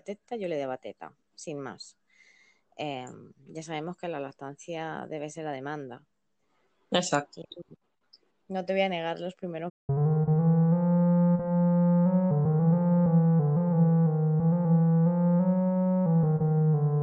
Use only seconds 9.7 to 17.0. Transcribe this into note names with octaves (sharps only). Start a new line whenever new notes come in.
C#3
D3
D#3
D#3
E3
F3
F3
F#3
D3
D#3
E3
F3
E3
D3
F3
E3
D#3
E3
F3
E3
F3
F#3
E3
D#3
D#3
D3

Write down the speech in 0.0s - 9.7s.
teta, yo le daba teta, sin más. Em, ya sabemos que la lactancia debe ser la demanda. Exacto. No te voy a negar, los primeros